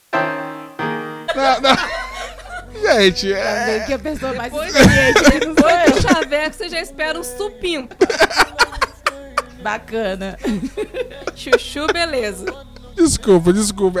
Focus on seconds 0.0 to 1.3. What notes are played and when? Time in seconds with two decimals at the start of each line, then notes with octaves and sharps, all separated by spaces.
0.13 D#3 C#4 C5 E5 G5 A5
0.79 D#3 A#3 G#4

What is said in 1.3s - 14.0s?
Não, não. Gente, é. Bem que a pessoa mais experiente sou depois do chaveco, você já espera um supimpa. Bacana. Chuchu, beleza. Desculpa, desculpa.